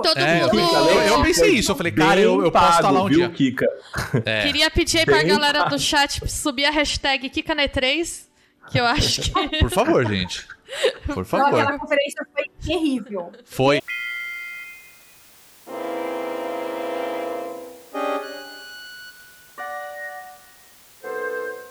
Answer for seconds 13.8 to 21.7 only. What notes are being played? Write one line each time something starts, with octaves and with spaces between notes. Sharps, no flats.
F6 B6 C7 D#7 G7
C#3 A#3 C4 D#4 E4 B4
C#4 D4 G4 G#4 D#5
F#6
D5 F#5 A#6
C2 B3 A4 C5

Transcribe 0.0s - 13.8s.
Todo É, eu, mundo eu- eu pensei isso, eu falei, cara, eu, eu posso estar lá um viu, dia. Kika? É. queria pedir aí pra Bem galera do chat subir a hashtag KikaNE3, que eu acho que. Por favor, gente. Por Não, favor. aquela conferência foi terrível. Foi.